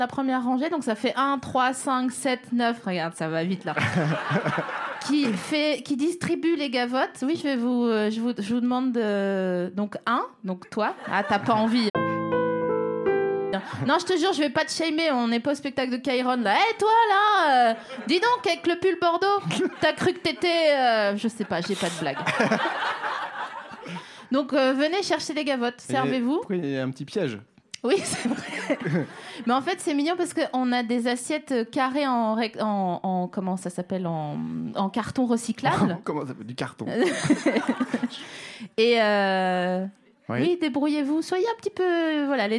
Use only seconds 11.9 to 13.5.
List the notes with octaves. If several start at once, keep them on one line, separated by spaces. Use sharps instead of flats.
A2 E3 C5
B4
B4
A4
G4